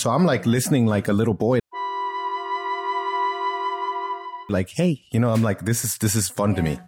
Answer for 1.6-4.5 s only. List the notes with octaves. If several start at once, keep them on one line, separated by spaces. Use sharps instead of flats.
F4 G4 B5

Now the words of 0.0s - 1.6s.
So I'm like listening like a little boy.